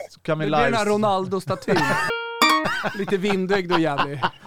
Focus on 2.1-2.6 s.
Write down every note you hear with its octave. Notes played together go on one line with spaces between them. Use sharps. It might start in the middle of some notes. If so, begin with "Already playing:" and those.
Already playing: A#4
D#4 D6
C#6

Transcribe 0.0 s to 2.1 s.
kan vi Det blir den här live... Ronaldo-statyn.